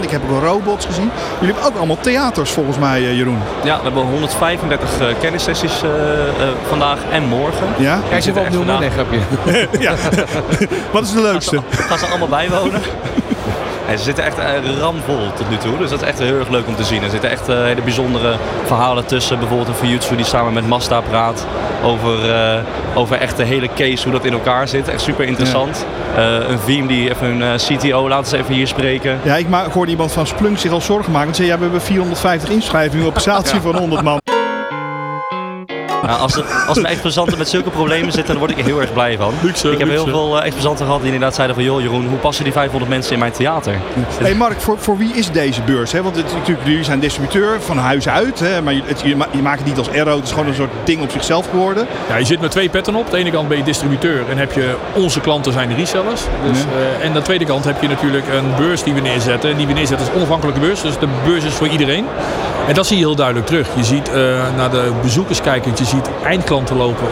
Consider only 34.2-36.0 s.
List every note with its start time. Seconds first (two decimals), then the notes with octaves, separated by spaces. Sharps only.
34.28 F#2 A3 C4 A#4 B4 C#5
34.71 D3 C5 G#5 C6
35.32 F#3
35.69 F#2 A#2 D#3 C#4 F4
35.88 F#4 G#4 C#6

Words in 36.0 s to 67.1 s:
Nou, als, er, als mijn exposanten met zulke problemen zitten, dan word ik er heel erg blij van. Luxe, ik heb luxe. heel veel exposanten gehad die inderdaad zeiden van... joh Jeroen, hoe passen die 500 mensen in mijn theater? Hey Mark, voor, voor wie is deze beurs? Hè? Want het, is natuurlijk, jullie zijn distributeur van huis uit. Hè? Maar je, het, je, ma- je maakt het niet als aero. Het is gewoon een soort ding op zichzelf geworden. Ja, je zit met twee petten op. Aan de ene kant ben je distributeur en heb je onze klanten zijn de resellers. Dus, eh, en aan de tweede kant heb je natuurlijk een beurs die we neerzetten. En die we neerzetten als onafhankelijke beurs. Dus de beurs is voor iedereen. En dat zie je heel duidelijk terug. Je ziet eh, naar de bezoekers kijkend, je ziet eindklanten lopen.